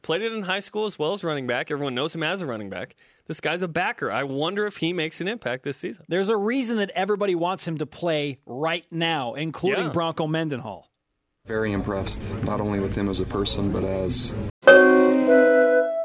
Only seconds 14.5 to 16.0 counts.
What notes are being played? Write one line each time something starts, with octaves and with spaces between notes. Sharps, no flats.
C4 D#4 F#4 C#5
B4 E5